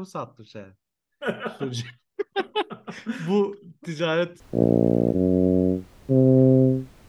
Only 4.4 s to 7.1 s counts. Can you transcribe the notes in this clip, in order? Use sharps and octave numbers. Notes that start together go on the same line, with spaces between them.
A#1
F#2
C3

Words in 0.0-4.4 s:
sattı şey. Bu ticaret